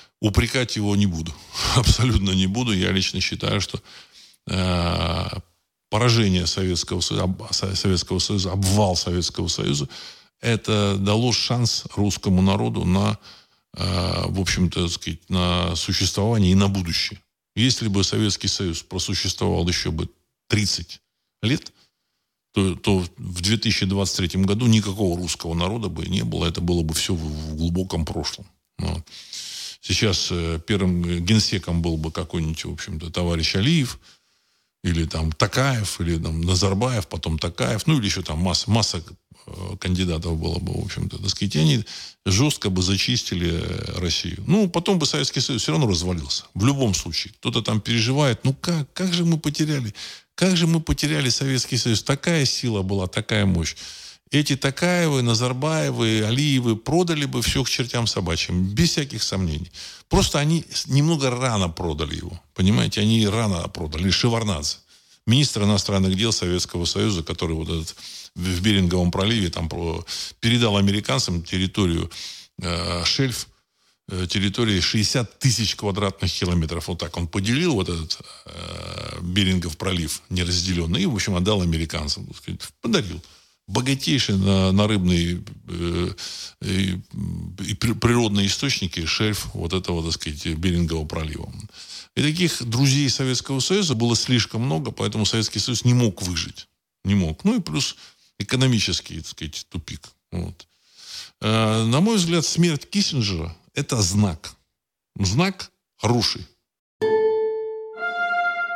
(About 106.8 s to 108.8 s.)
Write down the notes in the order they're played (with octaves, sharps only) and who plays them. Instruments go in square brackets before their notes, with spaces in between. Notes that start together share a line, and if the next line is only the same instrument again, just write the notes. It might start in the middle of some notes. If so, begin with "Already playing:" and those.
[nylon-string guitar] A4
[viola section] F5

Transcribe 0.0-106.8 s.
упрекать его не буду. Абсолютно не буду. Я лично считаю, что э, поражение Советского Союза, Советского Союза, обвал Советского Союза, это дало шанс русскому народу на в общем-то, сказать, на существование и на будущее. Если бы Советский Союз просуществовал еще бы 30 лет, то, то в 2023 году никакого русского народа бы не было. Это было бы все в, в глубоком прошлом. Вот. Сейчас э, первым генсеком был бы какой-нибудь, в общем-то, товарищ Алиев, или там Такаев, или там Назарбаев, потом Такаев, ну или еще там масса, масса Э, кандидатов было бы, в общем-то, так сказать, они жестко бы зачистили Россию. Ну, потом бы Советский Союз все равно развалился. В любом случае. Кто-то там переживает, ну как, как же мы потеряли, как же мы потеряли Советский Союз. Такая сила была, такая мощь. Эти Такаевы, Назарбаевы, Алиевы продали бы все к чертям собачьим, без всяких сомнений. Просто они немного рано продали его. Понимаете, они рано продали. Шеварнадзе министр иностранных дел Советского Союза, который вот этот в Беринговом проливе там передал американцам территорию э, шельф, э, территории 60 тысяч квадратных километров. Вот так он поделил вот этот э, Берингов пролив неразделенный и, в общем, отдал американцам. Сказать, подарил. Богатейшие на, на рыбные э, и, и природные источники шельф вот этого, так сказать, Берингового пролива. И таких друзей Советского Союза было слишком много, поэтому Советский Союз не мог выжить. Не мог. Ну и плюс экономический, так сказать, тупик. Вот. э, на мой взгляд, смерть Киссинджера– это знак. Знак хороший,